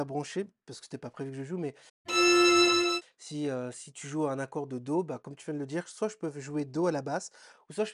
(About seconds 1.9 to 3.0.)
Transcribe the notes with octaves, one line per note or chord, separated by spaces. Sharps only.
F4 E6